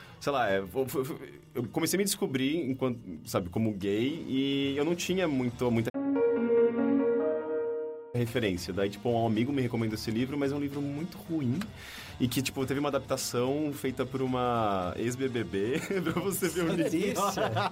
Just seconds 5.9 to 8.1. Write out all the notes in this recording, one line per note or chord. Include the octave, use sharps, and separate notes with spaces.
C#4
A#4
A#3
A#3
C#4
A#4
D#4
A#4